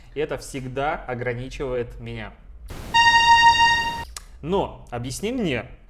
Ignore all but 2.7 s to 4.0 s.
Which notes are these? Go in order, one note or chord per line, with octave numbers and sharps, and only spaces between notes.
A#5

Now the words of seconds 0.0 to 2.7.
И это всегда ограничивает меня.